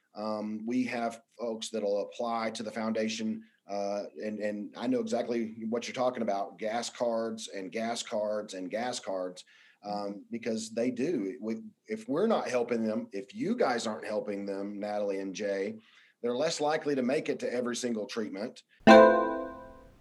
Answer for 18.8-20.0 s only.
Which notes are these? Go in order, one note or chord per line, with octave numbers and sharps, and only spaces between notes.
A3 C4 E4 F4 B4 C5